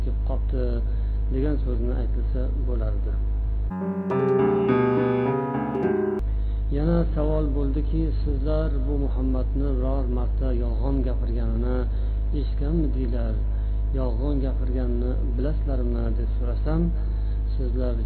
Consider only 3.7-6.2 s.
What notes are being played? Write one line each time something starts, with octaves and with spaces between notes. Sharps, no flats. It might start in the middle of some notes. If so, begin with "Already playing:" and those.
Already playing: F#2
G3
C3 G4
G#4
G4
D2
B2
B3
C#3
D2
G4
G#2 F#4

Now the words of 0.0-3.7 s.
kelib qolibdi degan so'zni aytilsa bo'lardi.